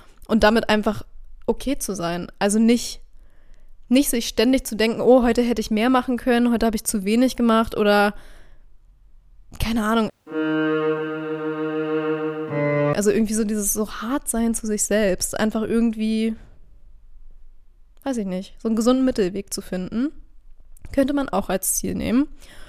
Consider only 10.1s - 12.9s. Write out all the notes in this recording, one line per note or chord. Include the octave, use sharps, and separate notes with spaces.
D#3
D#3
D3